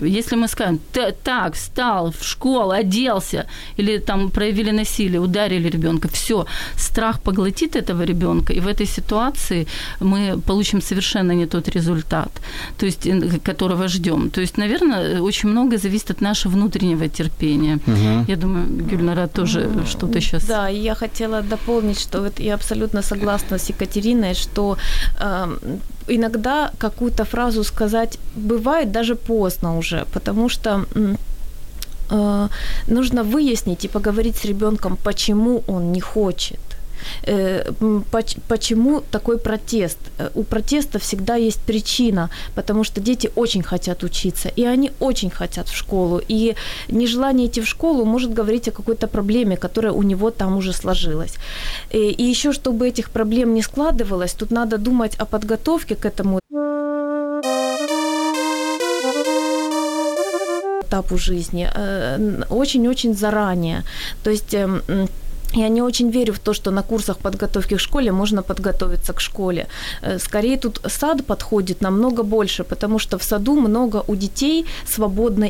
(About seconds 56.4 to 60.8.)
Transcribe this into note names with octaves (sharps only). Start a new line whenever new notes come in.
D4
C4 D#5
D4
D#4 D5
C5
F4 B4
C4
D4
D#4 C5
D5
F4 D5
G4
F4
G4
F4
G4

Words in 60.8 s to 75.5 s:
этапу жизни очень-очень заранее. То есть эм, я не очень верю в то, что на курсах подготовки к школе можно подготовиться к школе. Э, скорее тут сад подходит намного больше, потому что в саду много у детей свободной